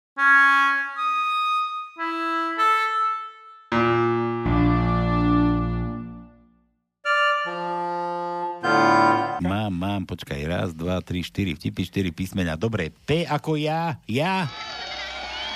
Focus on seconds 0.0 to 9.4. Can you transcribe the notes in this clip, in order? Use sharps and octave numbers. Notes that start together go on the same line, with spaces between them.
C#4
D#6
E4
A4
A#2
A#1 D4
D5 F6
F3
A2 D3 B3 F4 G6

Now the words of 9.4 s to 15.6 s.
Mám, mám, počkaj. Raz, dva, tri, štyri. Vtipy, štyri písmena. Dobre, P ako ja. Ja.